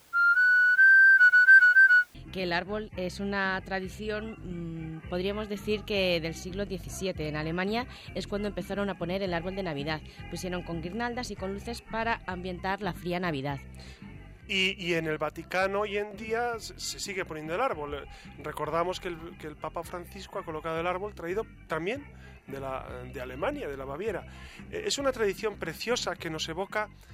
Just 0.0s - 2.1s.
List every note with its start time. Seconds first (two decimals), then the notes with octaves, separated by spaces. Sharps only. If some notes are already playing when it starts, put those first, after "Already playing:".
0.14 F6
0.35 F#6
0.77 G6
1.19 F#6
1.32 F#6
1.47 G6
1.61 F#6
1.75 G6
1.89 F#6